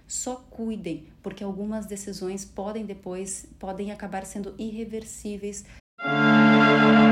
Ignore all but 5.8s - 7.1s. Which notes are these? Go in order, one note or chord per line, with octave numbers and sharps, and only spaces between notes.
D3 A3 C#4 F5